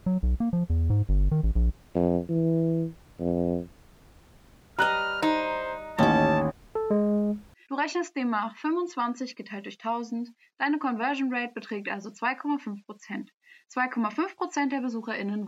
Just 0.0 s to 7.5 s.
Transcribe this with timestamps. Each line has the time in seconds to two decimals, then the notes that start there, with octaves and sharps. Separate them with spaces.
0.06 F#3
0.23 B1
0.40 A#3
0.53 F3
0.70 E2
0.90 G#2
1.09 G1
1.32 D#3
1.43 A1
1.55 A#1
1.95 F2
2.29 E3
3.19 F2
4.79 G3 B4 D#5 A#5 F6 F#6
5.22 D#4 C5
5.98 A1 D#2 D#3 C#4 A5 D6
6.75 A4
6.90 G#3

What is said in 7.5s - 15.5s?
Du rechnest demnach 25 geteilt durch 1000. Deine Conversion Rate beträgt also 2,5 Prozent. 2,5 Prozent der BesucherInnen